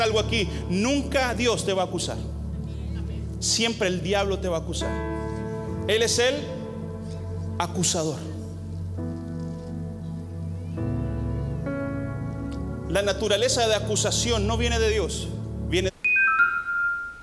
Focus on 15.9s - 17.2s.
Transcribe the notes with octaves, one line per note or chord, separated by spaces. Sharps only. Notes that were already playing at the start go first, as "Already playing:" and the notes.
D#7
G6
E6
F6